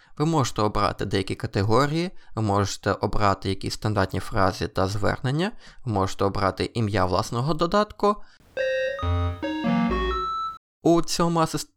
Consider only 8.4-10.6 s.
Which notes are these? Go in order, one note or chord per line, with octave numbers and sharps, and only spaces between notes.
C5 C#5 A#6
F2 D#6
D#4 C#5
E3 F#3 A#3
A1 F#4 C#6
E6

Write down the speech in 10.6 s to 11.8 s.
у цьому асист...